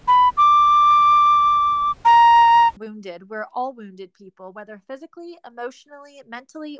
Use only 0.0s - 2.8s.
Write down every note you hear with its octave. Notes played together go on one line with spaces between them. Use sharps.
B5
D6
A#5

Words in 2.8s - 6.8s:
wounded. We're all wounded people, whether physically, emotionally, mentally,